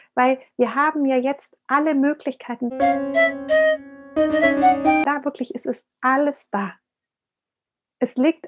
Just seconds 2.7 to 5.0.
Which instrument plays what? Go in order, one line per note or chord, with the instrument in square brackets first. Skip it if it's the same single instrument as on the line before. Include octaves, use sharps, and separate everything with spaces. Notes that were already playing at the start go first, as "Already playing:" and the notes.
Already playing: [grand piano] C4
[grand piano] C#4 [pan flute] F5
[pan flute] E5
D#5
[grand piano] D#4 [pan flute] D#5
[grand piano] D4 [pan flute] D#5
[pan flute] E5
[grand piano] C#4
[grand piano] D4 [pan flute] F#5
[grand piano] D#4 [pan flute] G5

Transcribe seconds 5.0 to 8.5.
da, wirklich ist es alles da. Es liegt